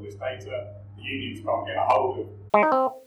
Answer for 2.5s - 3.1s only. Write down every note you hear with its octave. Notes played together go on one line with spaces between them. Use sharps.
G#3
D#4
C4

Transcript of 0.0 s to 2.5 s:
this data. The unions can't get a hold of